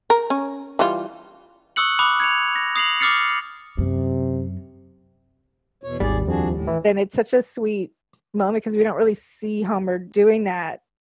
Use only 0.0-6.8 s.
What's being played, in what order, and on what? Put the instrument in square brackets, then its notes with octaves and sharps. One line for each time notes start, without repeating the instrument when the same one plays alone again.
[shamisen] A#4
C#4
E3 G3 F4
[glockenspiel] C#6 D#6 E6 F#6 C#7 F#7
B5 D6 D#6 F#6
G#6 C#7 F7
A#6
D#6 C7 F7 F#7
D6 D#6 F6 A6 C7 C#7
[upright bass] F#2 [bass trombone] C3
[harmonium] E2 B2 C#5
[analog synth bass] G#1 [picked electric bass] D#2 G3 [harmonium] G#4 D5
[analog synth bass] F2 [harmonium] D4 F#4 G#4
[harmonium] A2
[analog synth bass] E3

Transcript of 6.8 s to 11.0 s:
And it's such a sweet moment because we don't really see homer doing that.